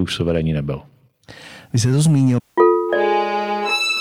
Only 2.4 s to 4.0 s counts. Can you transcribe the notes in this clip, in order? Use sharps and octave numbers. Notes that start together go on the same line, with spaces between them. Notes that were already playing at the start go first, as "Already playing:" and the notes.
F4 A4
G#3 D5
E6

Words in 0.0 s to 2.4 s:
už suverénní nebyl. Vy jste to zmínil,